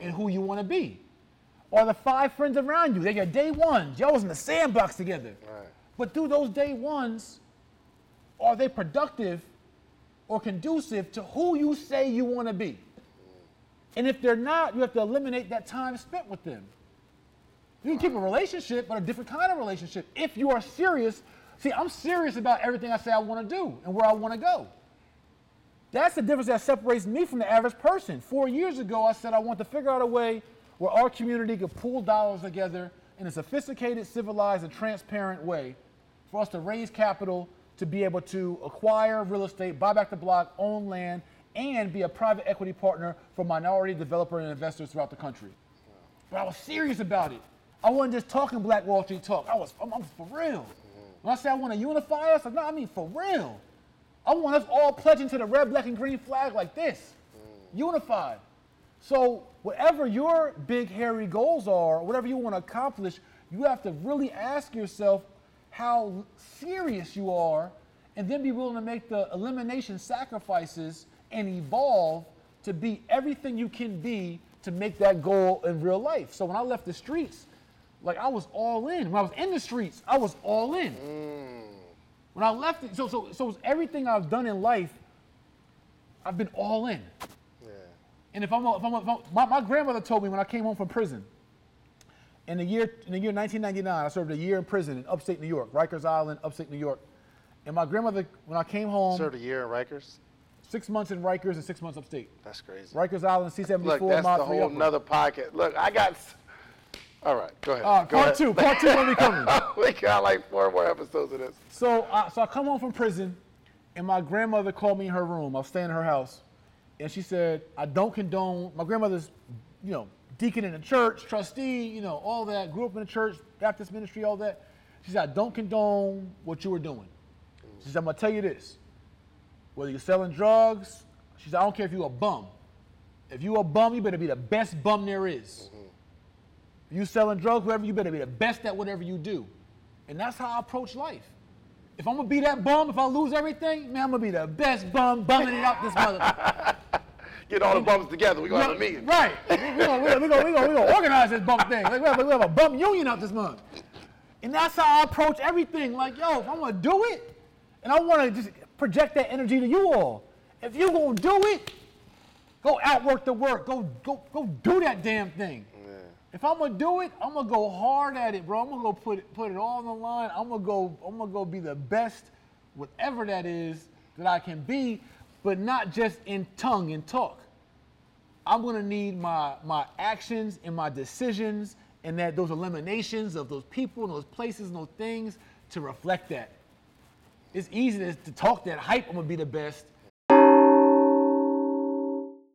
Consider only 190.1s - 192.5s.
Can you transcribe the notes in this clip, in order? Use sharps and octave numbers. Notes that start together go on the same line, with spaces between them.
C#4 D#4 G4 C#5 A5 A#5